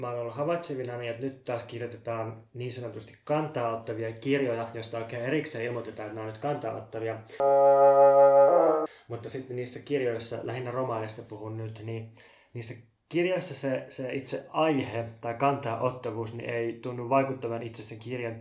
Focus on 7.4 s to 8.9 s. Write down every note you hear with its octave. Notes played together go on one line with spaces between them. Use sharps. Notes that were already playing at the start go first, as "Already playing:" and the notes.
Already playing: C#3
F3
E3
D#3